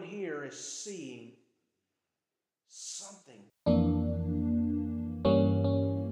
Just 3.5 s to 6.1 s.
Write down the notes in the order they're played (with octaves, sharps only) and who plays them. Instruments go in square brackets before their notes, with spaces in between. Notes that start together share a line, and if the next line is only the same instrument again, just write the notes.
[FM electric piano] F2 E3 A#3 D4
G2 E3 G3 A#3 C#4
C#4